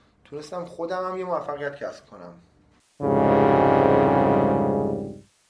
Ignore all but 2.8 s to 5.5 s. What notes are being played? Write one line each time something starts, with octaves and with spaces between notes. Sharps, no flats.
C2 F2 G#2 C#3 G3 G#3